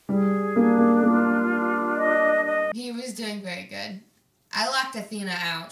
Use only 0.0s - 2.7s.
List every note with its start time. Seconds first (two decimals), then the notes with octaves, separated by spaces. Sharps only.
0.08 G3 G#4
0.55 A#3 D4
0.79 A#3
1.03 A#3 F4
1.50 D4
1.97 D#5
2.44 D#5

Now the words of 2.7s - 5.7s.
He was doing very good. I locked Athena out.